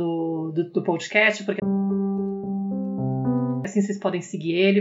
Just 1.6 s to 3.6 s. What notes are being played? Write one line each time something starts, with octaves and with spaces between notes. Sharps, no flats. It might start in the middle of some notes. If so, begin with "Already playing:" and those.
G3
G4
G4
G3
C4
C3
B3